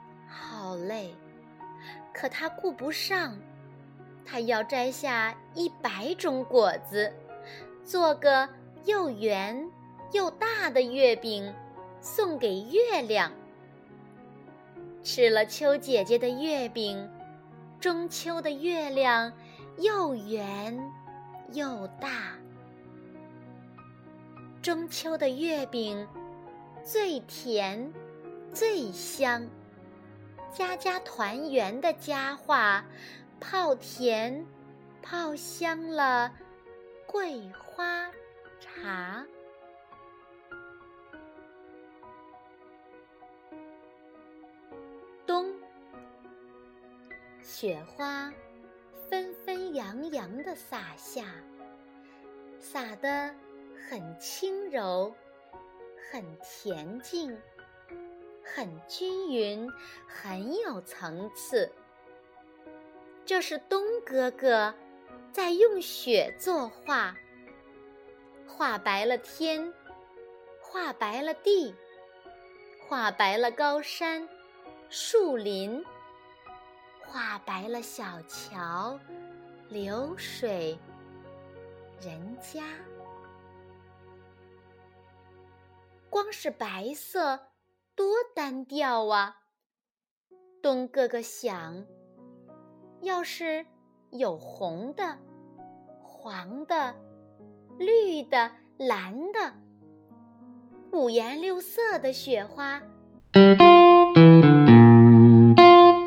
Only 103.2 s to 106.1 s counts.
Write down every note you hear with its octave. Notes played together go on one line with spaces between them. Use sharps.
G3
F4
E3
D3
A#2
F4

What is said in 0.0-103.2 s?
好累，可她顾不上，她要摘下一百种果子，做个又圆又大的月饼，送给月亮。吃了秋姐姐的月饼，中秋的月亮又圆。又大，中秋的月饼最甜最香，家家团圆的佳话，泡甜泡香了桂花茶。冬，雪花。纷纷扬扬地洒下，洒得很轻柔，很恬静，很均匀，很有层次。这是东哥哥在用雪作画，画白了天，画白了地，画白了高山、树林。画白了小桥、流水、人家，光是白色多单调啊！东哥哥想，要是有红的、黄的、绿的、蓝的，五颜六色的雪花，